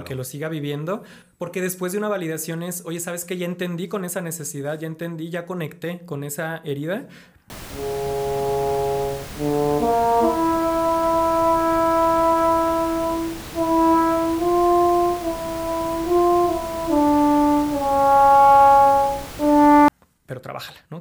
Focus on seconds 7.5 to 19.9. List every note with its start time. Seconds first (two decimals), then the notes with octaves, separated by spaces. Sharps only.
7.71 C#3
9.38 D3
9.80 A#3
10.22 E4
13.55 E4
14.40 F4
15.23 E4
16.06 F4
16.48 E4
16.90 D4
17.74 C#4
19.41 D4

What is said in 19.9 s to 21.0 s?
pero trabájala, ¿no?